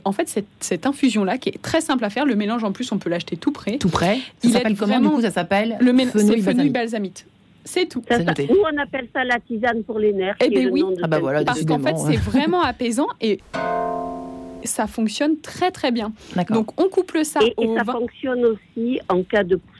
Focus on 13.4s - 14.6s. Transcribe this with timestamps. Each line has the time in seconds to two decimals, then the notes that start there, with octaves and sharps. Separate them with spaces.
13.54 F3 F#3 A3 C4 D#4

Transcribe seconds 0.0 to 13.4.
en fait cette, cette infusion là qui est très simple à faire, le mélange en plus on peut l'acheter tout prêt. Tout prêt. Ça Il s'appelle comment vraiment- Du coup, ça s'appelle Le fenouil balsamite. C'est tout. Ça, ça- on appelle ça la tisane pour les nerfs. Eh ben le oui. nom de Ah bah voilà, Parce qu'en fait, Décidément, c'est vraiment apaisant et